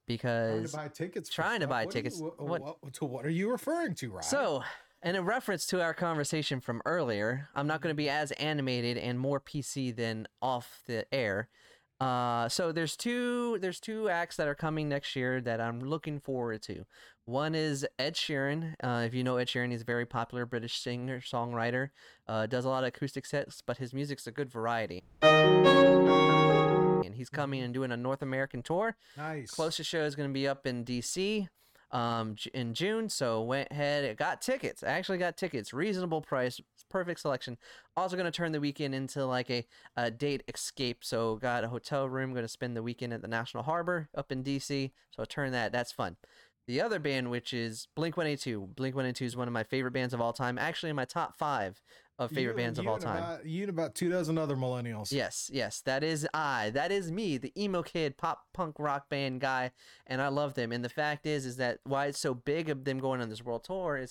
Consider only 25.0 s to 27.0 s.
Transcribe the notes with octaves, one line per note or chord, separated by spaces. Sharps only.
D#3 D#5
F#3
C#4 C#5
F#3
D#3 C#5
D#3
G#4
F#3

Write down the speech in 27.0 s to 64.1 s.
and he's coming and doing a North American tour. nice. Closest show is going to be up in DC um, in June. So went ahead, got tickets. I actually got tickets, reasonable price, perfect selection. Also going to turn the weekend into like a, a date escape. So got a hotel room. Going to spend the weekend at the National Harbor up in DC. So turn that. That's fun. The other band, which is Blink 182. Blink 182 is one of my favorite bands of all time. Actually, in my top five of favorite You- bands of all time. About, you and about two dozen other millennials. Yes, yes, that is I. That is me, the emo kid, pop punk rock band guy, and I love them. And the fact is, is that why it's so big of them going on this world tour is